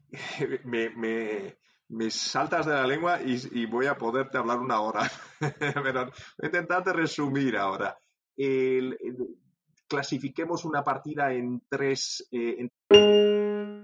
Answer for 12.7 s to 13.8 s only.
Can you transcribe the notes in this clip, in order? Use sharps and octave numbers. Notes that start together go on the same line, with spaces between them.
G#3 F7